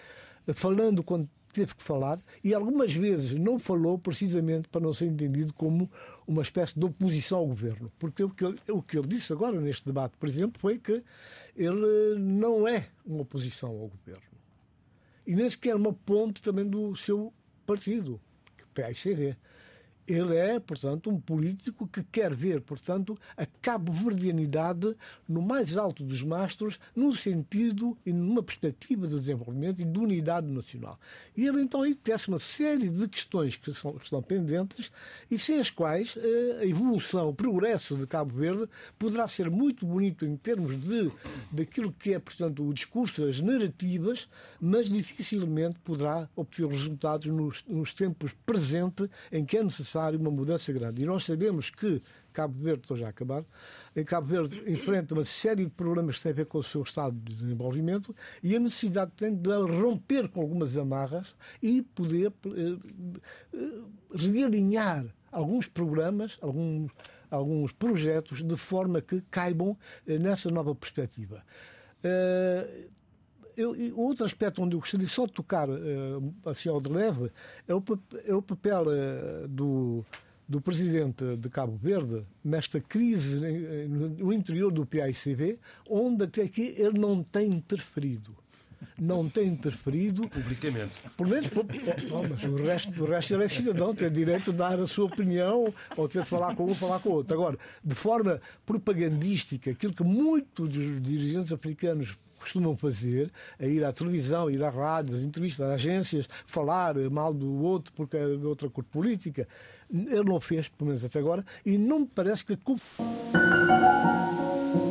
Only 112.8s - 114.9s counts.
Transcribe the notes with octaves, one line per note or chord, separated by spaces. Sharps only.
A#3
F3 F#6
F6
A#3 F#5
F#5
G#5
F3 A#5
C#4
F3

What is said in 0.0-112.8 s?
falando quando teve que falar e algumas vezes não falou precisamente para não ser entendido como uma espécie de oposição ao governo. Porque o que, ele, o que ele disse agora neste debate, por exemplo, foi que ele não é uma oposição ao governo. E nem sequer uma ponte também do seu partido, que é o PAICV. Ele é, portanto, um político que quer ver, portanto, a cabo-verdianidade no mais alto dos mastros, num sentido e numa perspectiva de desenvolvimento e de unidade nacional. E ele, então, aí tece uma série de questões que, são, que estão pendentes e sem as quais eh, a evolução, o progresso de Cabo Verde poderá ser muito bonito em termos de daquilo que é, portanto, o discurso, as narrativas, mas dificilmente poderá obter resultados nos, nos tempos presentes em que é necessário necessário uma mudança grande. E nós sabemos que Cabo Verde, estou já a acabar, em Cabo Verde enfrenta uma série de problemas que têm a ver com o seu estado de desenvolvimento e a necessidade tem de romper com algumas amarras e poder eh, eh, realinhar alguns programas, alguns, alguns projetos de forma que caibam eh, nessa nova perspectiva. Uh, eu, outro aspecto onde eu gostaria só de tocar uh, assim ao de leve é o, é o papel uh, do, do presidente de Cabo Verde nesta crise no interior do PAICV, onde até aqui ele não tem interferido não tem interferido. Publicamente. Pelo menos, oh, mas o resto, o resto ele é cidadão, tem direito de dar a sua opinião ou ter de falar com um, falar com o outro. Agora, de forma propagandística, aquilo que muitos dos dirigentes africanos costumam fazer, a ir à televisão, ir à rádio, às entrevistas, às agências, falar mal do outro porque é de outra cor política. Ele não fez, pelo menos até agora, e não me parece que